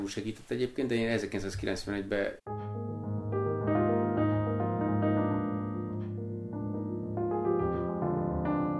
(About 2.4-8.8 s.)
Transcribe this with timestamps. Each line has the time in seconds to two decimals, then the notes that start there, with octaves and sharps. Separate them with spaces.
2.46 G#2 G#4
2.60 G#2
2.75 A#3
2.89 D#3
3.03 G#2
3.18 G#2
3.31 A#3 G4
3.46 D#3
3.61 G#2
3.67 D#4
3.75 G#2 F4
3.88 A#3
4.03 D#3
4.17 G#2 D#4
4.32 G#2
4.46 A#3
4.60 F3 F4
4.75 G#2
4.81 D#4
4.88 G#2
5.02 A#3 D#4
5.17 F3 D4
5.31 G#2 D4
5.46 G#2
5.60 A#3
5.74 F3
5.88 G#2
6.03 G#2
6.17 A#3
6.31 F3
6.45 G#2
6.53 D4
6.59 G#2
6.74 A#3 D#4
6.89 F3
7.03 G#2
7.16 G#2 F4
7.31 A#3 G#4
7.45 F3 G4
7.59 F2 G4
7.74 F2
7.88 G#3
8.02 D3 F4
8.16 F2
8.31 F2
8.44 G#3 D4
8.59 D3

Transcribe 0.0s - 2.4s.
úr segített egyébként, de én 1991-ben